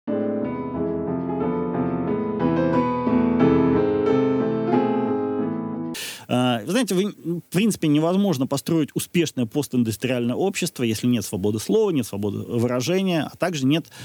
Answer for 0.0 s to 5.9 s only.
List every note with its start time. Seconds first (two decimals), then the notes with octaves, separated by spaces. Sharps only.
0.07 A2 G#3 C4 D4
0.41 E2 C3 G#3 B3
0.74 F2 E3 G#3 E4
1.06 F2 C3 F3
1.29 G#4
1.40 E2 D3 F3 B3 A4
1.73 E2 C3 F3
2.06 A2 G#3 B3
2.40 E2 C3 E3 B4
2.56 C5
2.73 B2 B3 B4
3.06 E2 B2 A3
3.39 F2 C3 E3 G#3 B3 A4
3.73 G#2 G#3 C4
4.06 C3 G#3 C4 A4
4.40 C3 E3 A3 C4
4.67 F4
4.72 B2 A3 C4 G#4
5.05 G#2 G#3 C4
5.38 A2 E3 B3
5.73 E3 B3